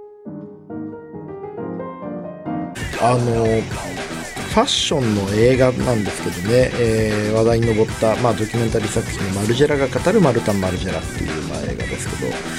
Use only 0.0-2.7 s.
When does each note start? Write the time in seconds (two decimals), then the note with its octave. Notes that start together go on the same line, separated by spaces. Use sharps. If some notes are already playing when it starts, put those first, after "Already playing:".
Already playing: G#4
0.25 G2 D#3 G#3 D4
0.70 G#2 D#3 A#3 D#4 A#4
0.92 A#4
1.13 G1 G2 D#3 G#4
1.28 G4
1.43 G#4
1.57 G#2 F3 G#3 C4 A#4
1.79 C5
2.02 G2 D3 F3 A#3 D5
2.24 D#5
2.45 G1 F2 D#3 A#3 D#4 F5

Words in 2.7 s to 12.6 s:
あのファッションの映画なんですけどね、えー、話題に上った、まあ、ドキュメンタリー作品のマルジェラが語るマルタン・マルジェラっていう、まあ、映画ですけど